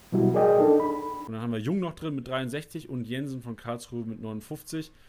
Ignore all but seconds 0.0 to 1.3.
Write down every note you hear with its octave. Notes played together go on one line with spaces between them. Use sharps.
B2 F#3 G3 E4 F#4
G#4 A#4 D5 D#5 G5
D4 D#4 A4
B5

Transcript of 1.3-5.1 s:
Und dann haben wir Jung noch drin mit 63 und Jensen von Karlsruhe mit 59.